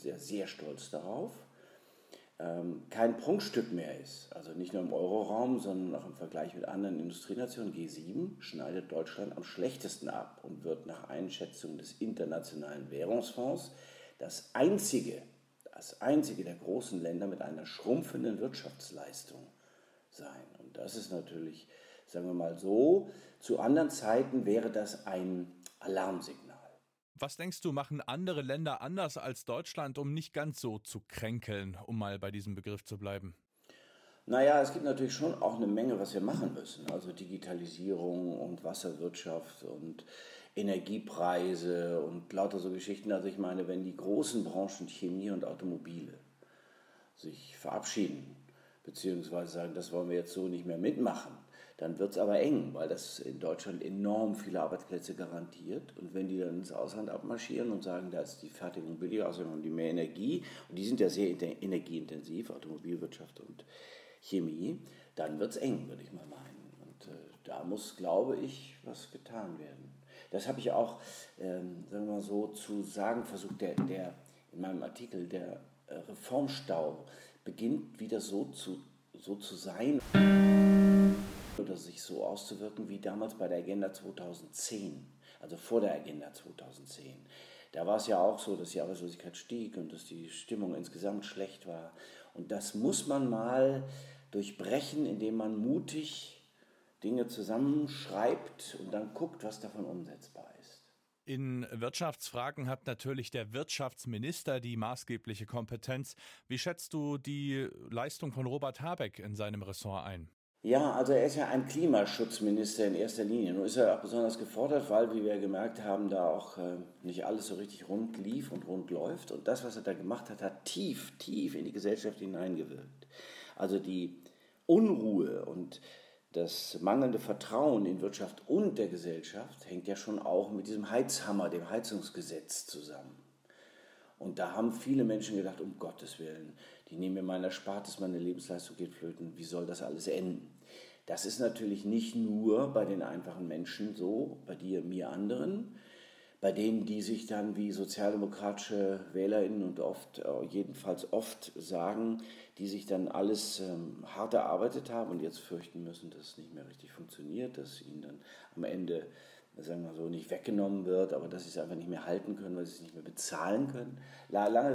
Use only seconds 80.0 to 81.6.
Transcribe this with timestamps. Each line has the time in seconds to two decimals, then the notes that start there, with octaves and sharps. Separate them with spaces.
80.15 G3 D#4